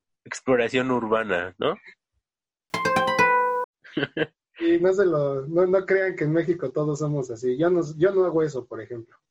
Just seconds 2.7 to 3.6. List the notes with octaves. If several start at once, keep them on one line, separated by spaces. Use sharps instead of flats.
C6
C5
G5
B5
B4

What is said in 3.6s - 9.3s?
Y no se lo, no, no crean que en México todos somos así. Yo no, yo no hago eso, por ejemplo.